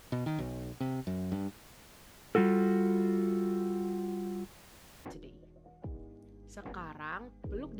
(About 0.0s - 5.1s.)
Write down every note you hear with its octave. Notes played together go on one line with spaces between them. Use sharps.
B2
D#3
B1
C3
F#2
G2
G3 F4 F#4 A4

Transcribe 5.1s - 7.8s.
today. Sekarang, peluk